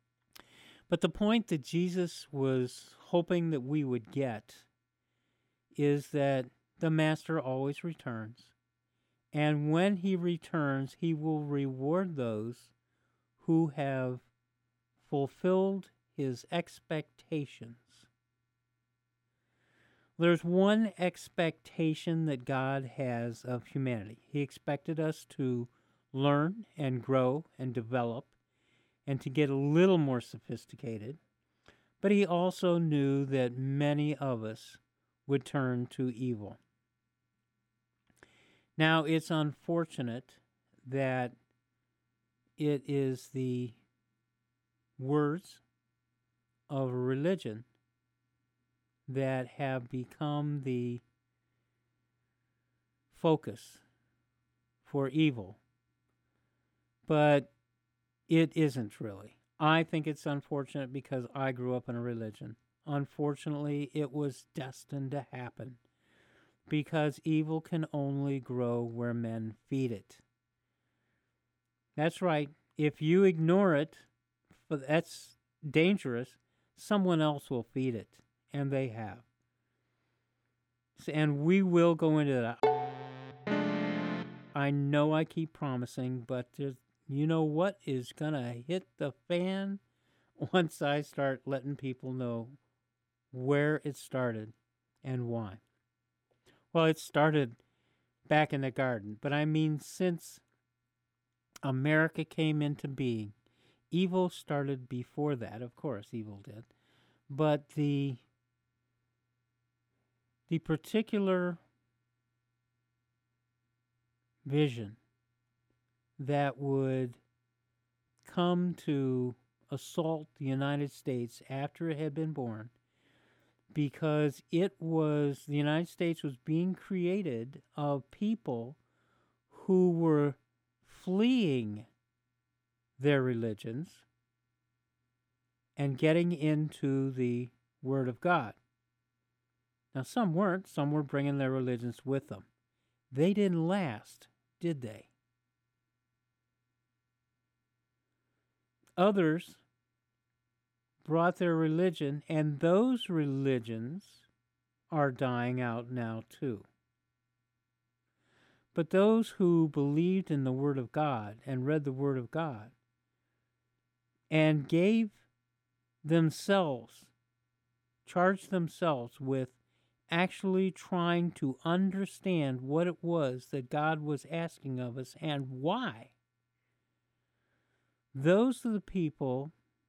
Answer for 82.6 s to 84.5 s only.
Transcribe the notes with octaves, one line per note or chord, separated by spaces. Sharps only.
C3 A4 F#5
C3 F3 G#3 A3 D4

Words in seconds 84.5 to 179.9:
I know I keep promising, but you know what is going to hit the fan once I start letting people know where it started and why. Well, it started back in the garden, but I mean since America came into being. Evil started before that, of course, evil did. But the the particular vision that would come to assault the United States after it had been born because it was the United States was being created of people who were fleeing their religions and getting into the Word of God. Now, some weren't, some were bringing their religions with them. They didn't last, did they? Others brought their religion, and those religions are dying out now too. But those who believed in the Word of God and read the Word of God and gave themselves, charged themselves with actually trying to understand what it was that God was asking of us and why. Those are the people